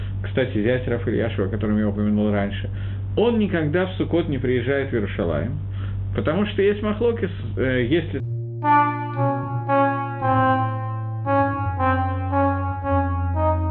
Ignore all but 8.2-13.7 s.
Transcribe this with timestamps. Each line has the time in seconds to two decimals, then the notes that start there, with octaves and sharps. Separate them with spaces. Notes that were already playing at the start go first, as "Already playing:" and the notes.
Already playing: A#2
8.64 D4
9.16 B2 C#4
9.43 A#2
9.69 C#4
10.21 A2 C4
10.30 G#2
10.39 A2
11.27 G#2 C#4
11.40 G2
11.53 G#2
11.66 F#2
11.79 C4
12.32 C#4
12.72 F#2
12.84 F2 C#4
13.35 D#4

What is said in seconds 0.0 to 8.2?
кстати, зять Раф Ильяшева, о котором я упомянул раньше, он никогда в Сукот не приезжает в Иерушалаем, Потому что есть махлокис, э, если